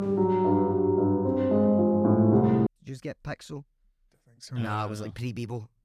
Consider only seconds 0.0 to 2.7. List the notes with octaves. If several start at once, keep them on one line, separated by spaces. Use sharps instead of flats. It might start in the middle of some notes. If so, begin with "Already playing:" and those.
Already playing: G3
F#3
G2
F#3
G2
C4
G#3
F3
A2
C2